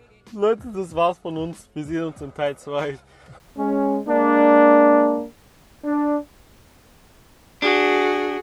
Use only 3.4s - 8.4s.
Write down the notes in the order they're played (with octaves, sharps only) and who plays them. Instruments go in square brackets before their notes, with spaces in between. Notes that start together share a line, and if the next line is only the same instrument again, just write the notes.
[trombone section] G#3 C#4
G#3 A#3 D4
D4
[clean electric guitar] D4 [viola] F#4 G#4